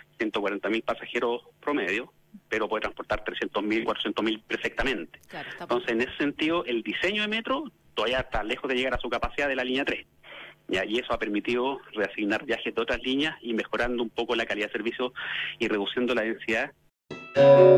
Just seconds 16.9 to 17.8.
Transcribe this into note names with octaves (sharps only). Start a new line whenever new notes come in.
E5
C#3 B3 C#5
F#4 C#5 D5